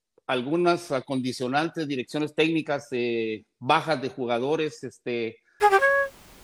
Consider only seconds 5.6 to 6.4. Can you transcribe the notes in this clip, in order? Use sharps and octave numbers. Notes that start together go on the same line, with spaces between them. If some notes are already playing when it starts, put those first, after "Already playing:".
G#4
G4
C#5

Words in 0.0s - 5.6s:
algunas acondicionantes, direcciones técnicas, eh, bajas de jugadores, este,